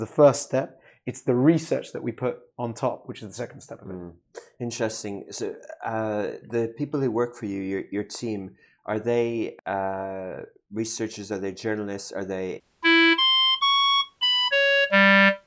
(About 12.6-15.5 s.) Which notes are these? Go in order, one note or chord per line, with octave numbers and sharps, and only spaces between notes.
E4
C6
C#6
B5
C#5
G3